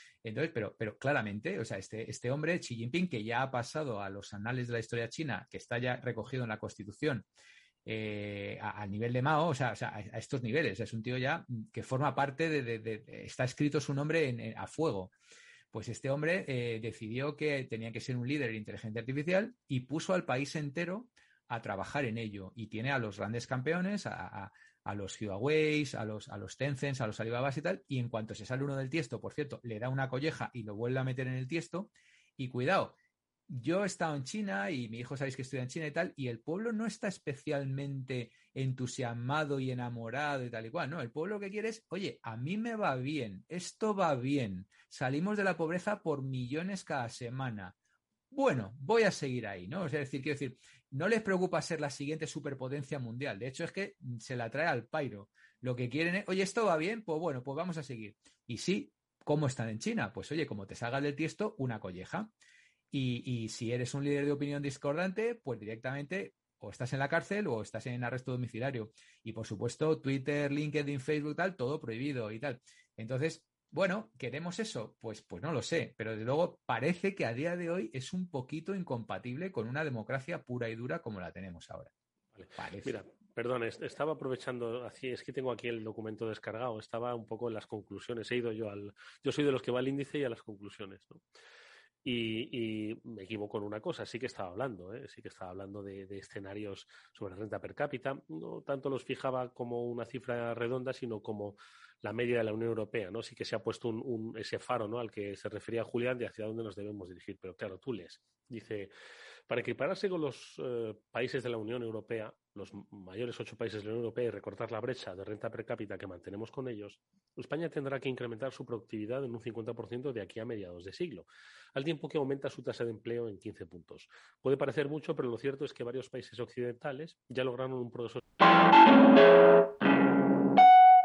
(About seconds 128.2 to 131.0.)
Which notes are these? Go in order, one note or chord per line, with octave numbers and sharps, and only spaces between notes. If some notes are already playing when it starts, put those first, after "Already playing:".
G2 E3 F3 D5 G5 C6
A#2 E4 G#5 A5
G2 D3 A3 C4 C#4
F2 G#4 C#5 E5
C2 F#2 C#3
F#5